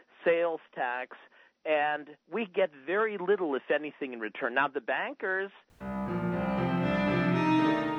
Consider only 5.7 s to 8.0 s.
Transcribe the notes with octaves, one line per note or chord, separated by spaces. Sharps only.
C2
A#2 F3
C2 C4
C3 F3
C2 D4
C3 F3
C3 D#4
D#3 A3 D4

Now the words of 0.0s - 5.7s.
sales tax, and we get very little, if anything, in return. Now the bankers